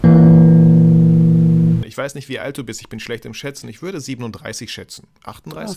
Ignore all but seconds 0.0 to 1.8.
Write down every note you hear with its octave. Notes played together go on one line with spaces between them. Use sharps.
A#2 E3 A#3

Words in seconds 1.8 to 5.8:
Ich weiß nicht, wie alt du bist. Ich bin schlecht im Schätzen. Ich würde 37 schätzen. 38?